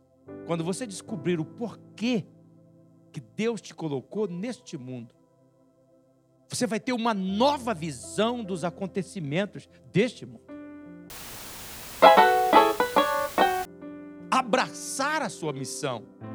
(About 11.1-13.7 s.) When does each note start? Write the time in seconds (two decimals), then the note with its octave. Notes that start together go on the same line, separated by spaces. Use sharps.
12.02 C5 E5 F5 G#5 B5
12.17 F#4 A4 B4 F#5
12.53 E4 G#4 A4 C#5
12.80 B4
12.96 D4 C#5
13.38 F#4 F#5 G5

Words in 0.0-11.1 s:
Quando você descobrir o porquê que Deus te colocou neste mundo, você vai ter uma nova visão dos acontecimentos deste mundo.